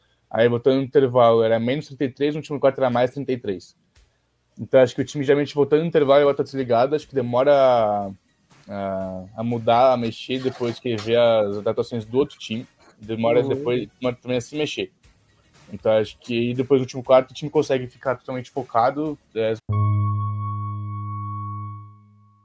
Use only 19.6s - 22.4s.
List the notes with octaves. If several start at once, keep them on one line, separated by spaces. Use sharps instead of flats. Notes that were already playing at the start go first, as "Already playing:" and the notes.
G#2 C#6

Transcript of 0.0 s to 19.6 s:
Aí voltando no intervalo era menos 33, no último quarto era mais 33. Então acho que o time geralmente voltando no intervalo e volta desligado, acho que demora a, a, a, mudar, a mexer depois que vê as adaptações do outro time. Demora uhum. depois demora também a se mexer. Então acho que depois do último quarto o time consegue ficar totalmente focado, é, as